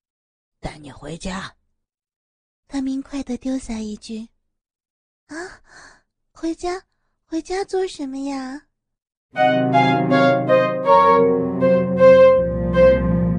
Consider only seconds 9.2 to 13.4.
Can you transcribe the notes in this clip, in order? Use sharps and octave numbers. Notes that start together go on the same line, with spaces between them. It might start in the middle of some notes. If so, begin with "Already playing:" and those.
C3 D#3 F#3 D#5 F#5
F5 G#5
C#5 F5
C5 D#5
F2 C3 F#3 A#4 C#5
C5
C5
C2 A#2 F3
C5